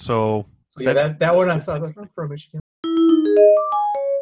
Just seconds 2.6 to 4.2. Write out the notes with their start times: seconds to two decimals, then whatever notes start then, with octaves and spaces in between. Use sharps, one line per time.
2.84 E4
2.97 E4
3.09 D#4
3.25 G#4
3.37 D#5
3.57 D6
3.72 G#5
3.95 C#5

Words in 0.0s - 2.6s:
So So yeah, that, that one I thought like, I'm from Michigan.